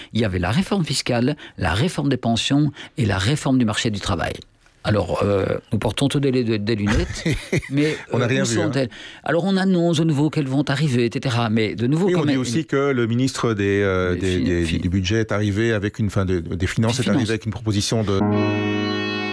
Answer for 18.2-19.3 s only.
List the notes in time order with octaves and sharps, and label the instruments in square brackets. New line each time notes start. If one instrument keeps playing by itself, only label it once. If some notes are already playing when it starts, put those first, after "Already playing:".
Already playing: [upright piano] G#2
[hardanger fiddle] F#4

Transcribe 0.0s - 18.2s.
Il y avait la réforme fiscale, la réforme des pensions et la réforme du marché du travail. Alors, euh, nous portons tous des, des, des lunettes, mais on n'a rien vu. Hein. Alors, on annonce de nouveau qu'elles vont arriver, etc. Mais de nouveau, oui, on même, dit aussi que le ministre des, euh, des, du budget est arrivé avec une fin de, des finances est arrivé avec une proposition de,